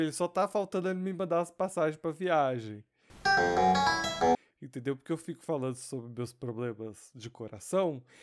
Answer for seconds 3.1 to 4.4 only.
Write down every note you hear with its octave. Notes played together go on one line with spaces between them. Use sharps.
G4
F2
F#2
C#4
E4
E5
E2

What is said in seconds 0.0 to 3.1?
Ele só tá faltando ele me mandar as passagens pra viagem.